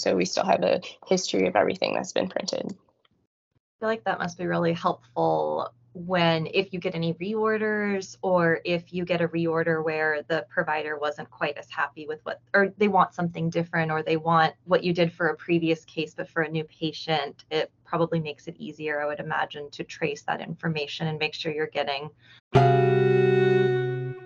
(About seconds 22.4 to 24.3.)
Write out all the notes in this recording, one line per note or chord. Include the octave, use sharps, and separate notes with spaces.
C3 G3 F#4 G#4 F5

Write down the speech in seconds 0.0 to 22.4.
So we still have a history of everything that's been printed. I feel like that must be really helpful when if you get any reorders or if you get a reorder where the provider wasn't quite as happy with what or they want something different or they want what you did for a previous case but for a new patient it probably makes it easier i would imagine to trace that information and make sure you're getting